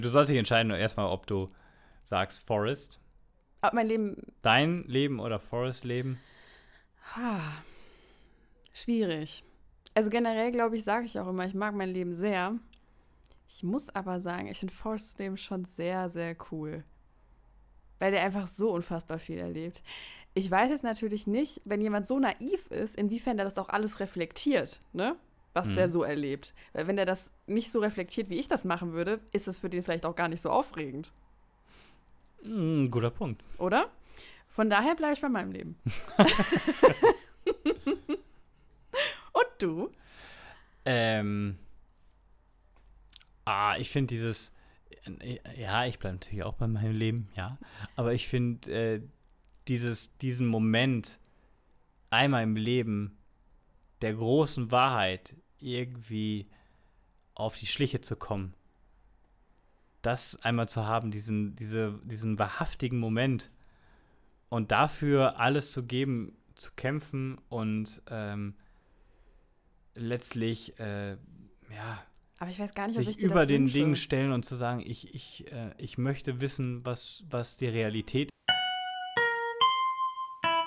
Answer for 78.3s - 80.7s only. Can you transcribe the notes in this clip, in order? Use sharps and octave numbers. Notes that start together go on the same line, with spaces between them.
F#5
A#4
C6
E4